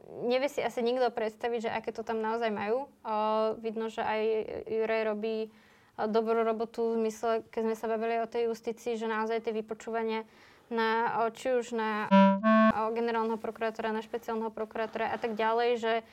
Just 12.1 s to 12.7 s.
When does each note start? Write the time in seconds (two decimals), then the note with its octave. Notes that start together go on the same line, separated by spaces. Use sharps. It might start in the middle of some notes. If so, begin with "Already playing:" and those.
Already playing: G3
12.43 A3